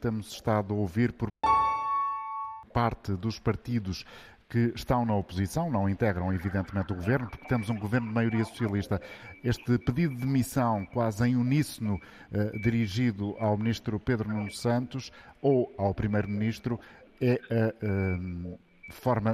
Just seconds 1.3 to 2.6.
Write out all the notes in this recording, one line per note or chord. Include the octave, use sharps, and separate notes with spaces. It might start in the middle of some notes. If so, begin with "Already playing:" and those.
A5 C#6